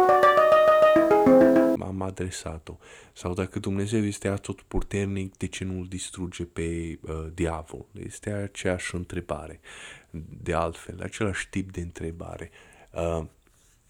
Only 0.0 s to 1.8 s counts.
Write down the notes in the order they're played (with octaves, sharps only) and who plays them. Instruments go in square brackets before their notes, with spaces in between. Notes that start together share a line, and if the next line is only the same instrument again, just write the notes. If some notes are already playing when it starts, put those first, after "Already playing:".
Already playing: [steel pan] F#4
D5
D5
D#5
D#5
D#5
D#5
E4
G#4
C4
E4
E4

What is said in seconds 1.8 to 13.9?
am adresat-o. Sau dacă Dumnezeu este atot puternic, de ce nu îl distruge pe uh, diavol? Este aceeași întrebare. De altfel, același tip de întrebare. Uh,